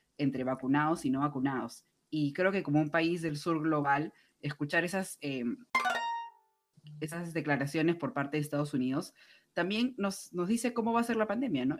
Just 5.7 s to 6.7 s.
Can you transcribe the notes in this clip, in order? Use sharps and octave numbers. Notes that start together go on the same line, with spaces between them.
C6
D6
F#5
F5
A#5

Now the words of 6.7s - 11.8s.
esas declaraciones por parte de Estados Unidos también nos, nos dice cómo va a ser la pandemia, ¿no?